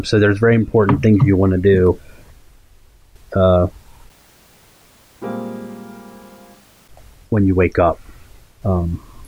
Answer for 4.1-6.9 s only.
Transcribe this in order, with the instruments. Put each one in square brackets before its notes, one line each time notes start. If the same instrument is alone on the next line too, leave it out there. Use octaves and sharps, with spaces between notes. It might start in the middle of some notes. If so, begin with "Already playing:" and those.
[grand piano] A#2 G3 G#3 A#3 C4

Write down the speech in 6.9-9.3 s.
when you wake up, um,